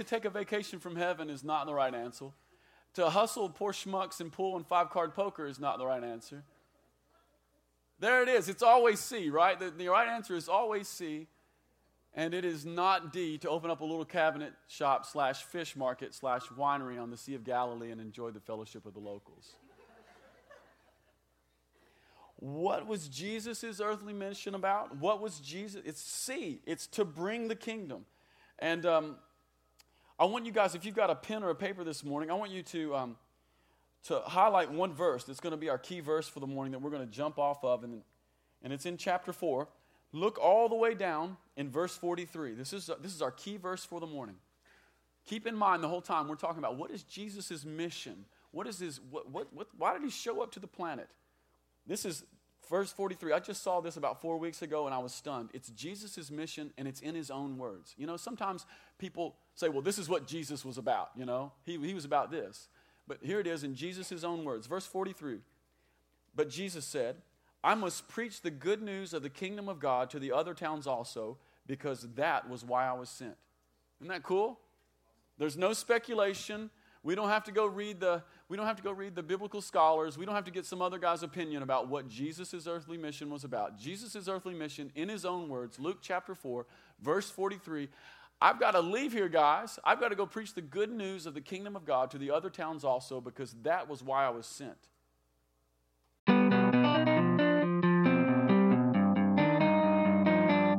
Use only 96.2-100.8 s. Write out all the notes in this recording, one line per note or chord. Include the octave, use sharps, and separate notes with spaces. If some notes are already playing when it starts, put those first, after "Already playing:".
G3 B3
B2 B3
B2 B3
D4
B2 D#4
D#4
F3
F3 D4
F3
F3
B2 C4
B2
G3
B2
G2
G2
D#3 D4
G2 D#4
G2
G2
F3 D#4
G2 D4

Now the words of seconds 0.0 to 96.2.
take a vacation from heaven is not the right answer. To hustle poor schmucks and pool and five card poker is not the right answer. There it is. It's always C, right? The, the right answer is always C. And it is not D to open up a little cabinet shop slash fish market slash winery on the Sea of Galilee and enjoy the fellowship of the locals. what was Jesus' earthly mission about? What was Jesus? It's C. It's to bring the kingdom. And um, I want you guys, if you've got a pen or a paper this morning, I want you to um, to highlight one verse that's going to be our key verse for the morning that we're going to jump off of, and, and it's in chapter 4. Look all the way down in verse 43. This is, this is our key verse for the morning. Keep in mind the whole time we're talking about what is Jesus' mission? What is his, what, what, what, why did he show up to the planet? This is verse 43. I just saw this about four weeks ago and I was stunned. It's Jesus' mission and it's in his own words. You know, sometimes people say, well, this is what Jesus was about, you know, he, he was about this. But here it is in Jesus' own words. Verse 43. But Jesus said, I must preach the good news of the kingdom of God to the other towns also, because that was why I was sent. Isn't that cool? There's no speculation. We don't have to go read the we don't have to go read the biblical scholars. We don't have to get some other guy's opinion about what Jesus' earthly mission was about. Jesus' earthly mission in his own words, Luke chapter 4, verse 43, I've got to leave here, guys. I've got to go preach the good news of the kingdom of God to the other towns also because that was why I was sent.